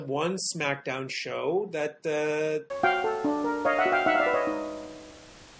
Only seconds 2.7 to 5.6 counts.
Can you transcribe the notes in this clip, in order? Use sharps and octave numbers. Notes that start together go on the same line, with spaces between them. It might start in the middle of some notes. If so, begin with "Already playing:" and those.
Already playing: C#5
F#4 F5 G5
A4
D4
A#4
C#5 D#5 F5
E5 F#5
F#4
F5 G5
D#4 E5 F#5
F5
D5 E5
B4
C#5 D#5
D#4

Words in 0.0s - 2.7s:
one SmackDown show that uh,